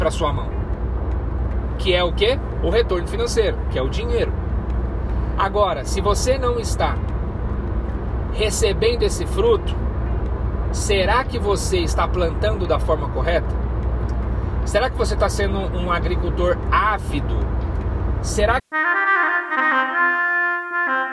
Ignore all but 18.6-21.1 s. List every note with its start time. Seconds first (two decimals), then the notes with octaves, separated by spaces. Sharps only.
18.73 D#4
18.84 F4
18.94 G4
19.05 G4
19.16 F4
19.23 D#4
19.28 F4
19.50 D#4
19.57 C4
19.61 D#4
19.72 C4
19.94 F4
20.72 F4
20.88 C4